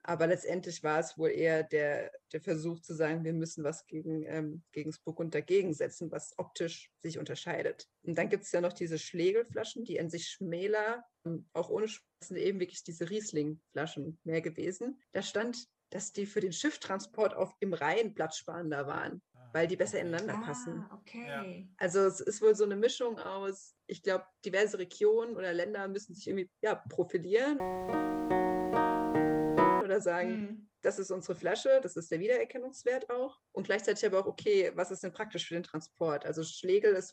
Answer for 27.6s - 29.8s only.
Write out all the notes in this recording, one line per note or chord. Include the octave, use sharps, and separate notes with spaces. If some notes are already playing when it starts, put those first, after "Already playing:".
Already playing: F#3
A#3 D#4
F#3
A#3 D#4
D#3
F#3 B3 E4